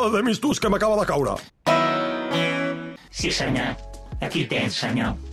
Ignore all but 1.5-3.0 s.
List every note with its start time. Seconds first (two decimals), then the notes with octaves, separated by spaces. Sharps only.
1.67 D#3 F#3 B3 E4 B4 D#5 E5
2.31 E3 C#4